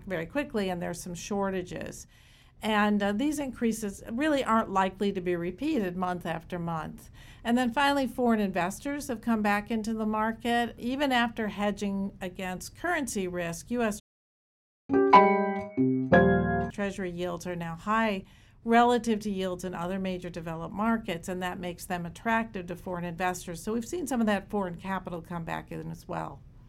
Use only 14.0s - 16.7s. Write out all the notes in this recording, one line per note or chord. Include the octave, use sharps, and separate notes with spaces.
C#4 G4
G3 G#3 D#5 G5 B5 C#7
C3
D#1 F3 G3 C5 F5 G#6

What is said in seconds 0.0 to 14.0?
very quickly, and there's some shortages. And uh, these increases really aren't likely to be repeated month after month. And then finally, foreign investors have come back into the market. Even after hedging against currency risk, U.S.